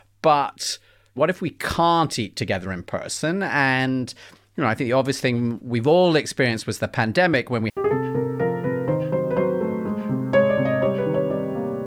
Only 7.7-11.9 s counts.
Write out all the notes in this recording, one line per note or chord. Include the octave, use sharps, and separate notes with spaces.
G4
G#4
C3 A4
C3 A#4
F3 A#4
C3 B4
D#3 C5
F#3 C5
B4
F#3 C5
A3
G#3
C3
G#3 C#5
D5
C3
D#5
G3 C#5
B4
D#3
C#5
G3 D5
A#3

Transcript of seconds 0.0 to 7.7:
But what if we can't eat together in person and you know, I think the obvious thing we've all experienced was the pandemic when we